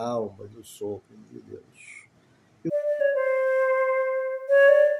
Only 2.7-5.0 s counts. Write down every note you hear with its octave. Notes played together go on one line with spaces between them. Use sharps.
D5
D5
C#5
C5
C#5
D5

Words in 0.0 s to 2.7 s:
alma, do sopro de Deus. E